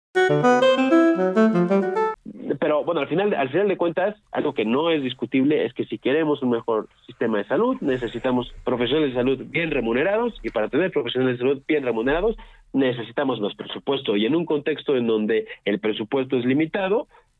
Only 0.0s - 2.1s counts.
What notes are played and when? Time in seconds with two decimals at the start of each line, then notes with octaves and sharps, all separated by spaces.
0.16 F#4
0.29 D3
0.43 B3
0.62 C5
0.78 C4
0.91 E4
1.17 F#3
1.36 A3
1.54 F3
1.70 G3
1.82 F#4
1.96 A4